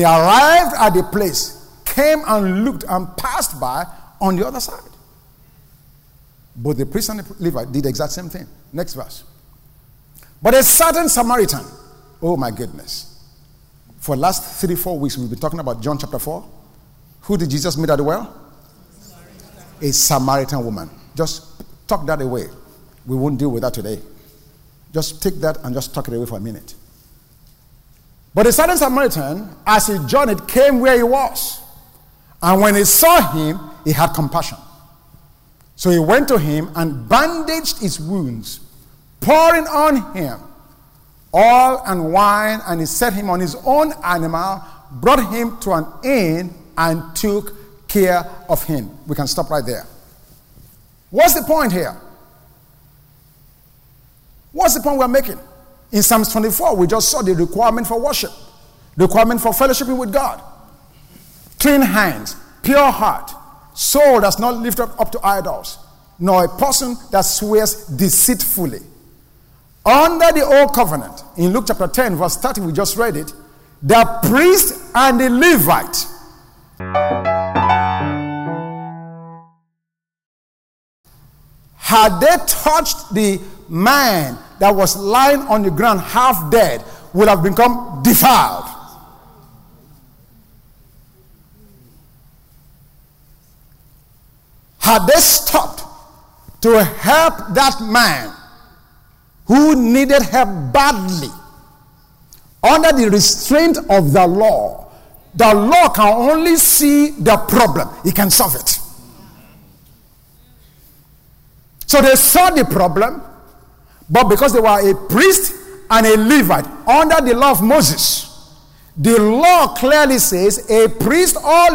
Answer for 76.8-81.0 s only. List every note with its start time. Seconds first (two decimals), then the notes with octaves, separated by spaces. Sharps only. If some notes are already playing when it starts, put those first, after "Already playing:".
Already playing: F#2
76.94 D5 F#5
77.11 F#2
77.25 E5 G#5
77.55 F#2 A5
77.62 B5
77.69 F#5 A5
78.00 D3
78.46 E3